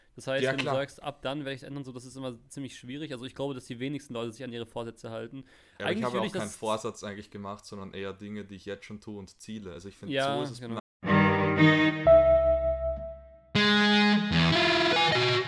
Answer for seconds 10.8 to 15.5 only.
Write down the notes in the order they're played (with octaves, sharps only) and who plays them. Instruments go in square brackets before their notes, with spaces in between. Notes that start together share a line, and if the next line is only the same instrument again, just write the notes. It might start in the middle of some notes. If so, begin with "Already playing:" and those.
[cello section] G2 D#3
D#3 D#4
[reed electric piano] C2 E5
[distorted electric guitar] G#3
E2
E4 F4
B4 G#5
F#4 D#5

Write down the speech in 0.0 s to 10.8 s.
Das heißt, Ja, wenn klar. du sagst, ab dann werde ich es ändern, so, das ist immer ziemlich schwierig. Also ich glaube, dass die wenigsten Leute sich an ihre Vorsätze halten. Ja, ich habe auch ich keinen Vorsatz eigentlich gemacht, sondern eher Dinge, die ich jetzt schon tue und Ziele. Also ich finde, Ja, so ist es genau.